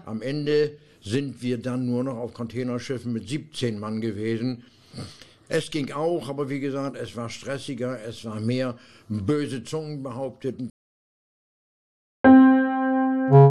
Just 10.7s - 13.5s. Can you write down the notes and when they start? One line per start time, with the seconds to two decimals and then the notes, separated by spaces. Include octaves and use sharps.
12.24 C4
13.31 C#3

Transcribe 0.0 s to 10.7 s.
Am Ende sind wir dann nur noch auf Containerschiffen mit 17 Mann gewesen. Es ging auch, aber wie gesagt, es war stressiger, es war mehr böse Zungen behaupteten